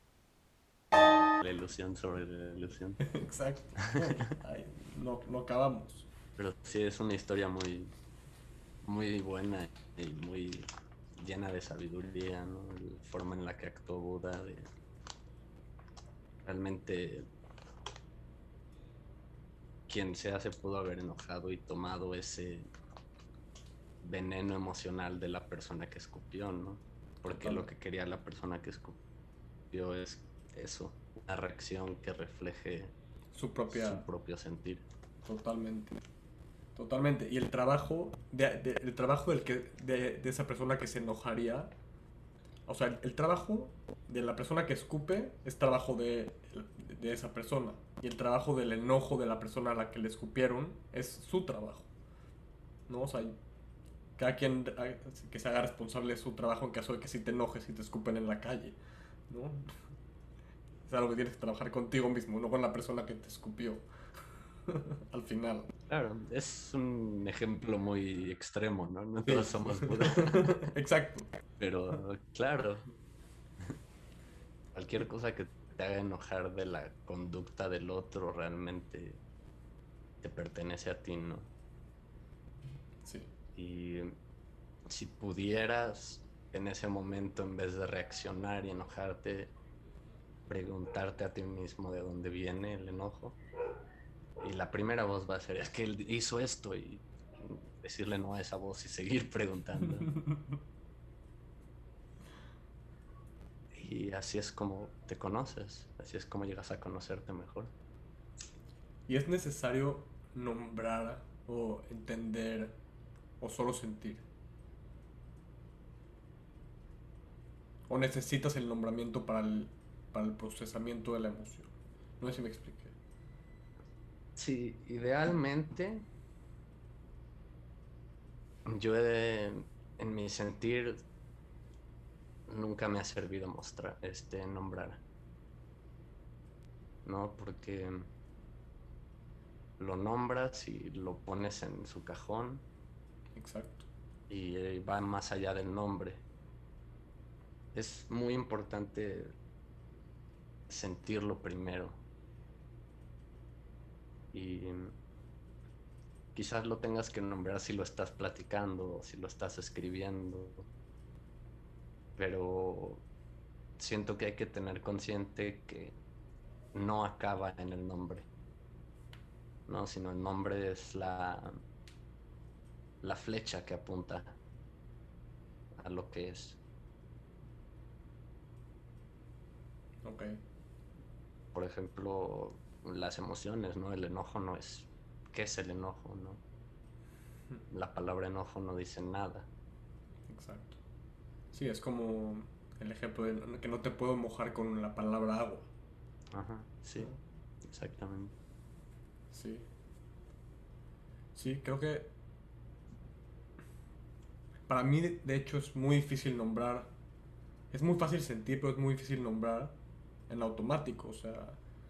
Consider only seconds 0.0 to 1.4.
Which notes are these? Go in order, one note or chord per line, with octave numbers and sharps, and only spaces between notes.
D#4 D#5 A5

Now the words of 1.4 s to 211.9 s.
la ilusión sobre la ilusión. Exacto. no, no acabamos. Pero sí es una historia muy, muy buena y muy llena de sabiduría, ¿no? La forma en la que actuó Buda, de realmente quien sea se pudo haber enojado y tomado ese veneno emocional de la persona que escupió, ¿no? Porque lo que quería la persona que escupió es eso, una reacción que refleje su, propia... su propio sentir. Totalmente. Totalmente. Y el trabajo, de, el trabajo del que, de, de, esa persona que se enojaría, o sea, el, trabajo de la persona que escupe es trabajo de, de esa persona. Y el trabajo del enojo de la persona a la que le escupieron es su trabajo. ¿No? O sea, cada quien que se haga responsable de su trabajo en caso de que si te enojes y te escupen en la calle. ¿No? Es algo que tienes que trabajar contigo mismo, no con la persona que te escupió. Al final. Claro, es un ejemplo muy extremo, ¿no? No todos somos Buda. Exacto. Pero, claro. Cualquier cosa que te haga enojar de la conducta del otro realmente te pertenece a ti, ¿no? Sí. Y si pudieras en ese momento, en vez de reaccionar y enojarte, preguntarte a ti mismo de dónde viene el enojo. Y la primera voz va a ser, es que él hizo esto y decirle no a esa voz y seguir preguntando. y así es como te conoces, así es como llegas a conocerte mejor. Y es necesario nombrar o entender o solo sentir. O necesitas el nombramiento para el, para el procesamiento de la emoción. No sé si me expliqué. Sí, idealmente yo he en mi sentir nunca me ha servido mostrar, este, nombrar. ¿No? Porque lo nombras y lo pones en su cajón. Exacto. Y eh, va más allá del nombre. Es muy importante sentirlo primero. Y quizás lo tengas que nombrar si lo estás platicando si lo estás escribiendo. Pero siento que hay que tener consciente que no acaba en el nombre. No, sino el nombre es la la flecha que apunta a lo que es. Ok. Por ejemplo, las emociones, ¿no? El enojo no es... ¿Qué es el enojo, no? La palabra enojo no dice nada. Exacto. Sí, es como el ejemplo de que no te puedo mojar con la palabra agua. Ajá, sí, exactamente. Sí. Sí, creo que para mí de hecho es muy difícil nombrar. Es muy fácil sentir, pero es muy difícil nombrar en automático. O sea,